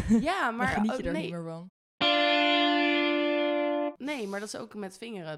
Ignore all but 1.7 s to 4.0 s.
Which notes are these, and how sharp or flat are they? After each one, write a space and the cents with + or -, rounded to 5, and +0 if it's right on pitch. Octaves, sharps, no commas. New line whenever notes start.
D4 +0 F4 -10